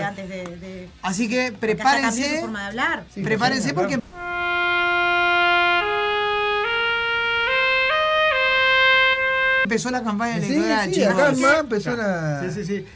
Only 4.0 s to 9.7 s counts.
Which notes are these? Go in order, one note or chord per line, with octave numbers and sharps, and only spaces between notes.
F4
G#4
A#4
C5
D#5
C5
C5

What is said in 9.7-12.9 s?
empezó la campaña electoral, sí, acá más empezó la. Sí, sí, sí.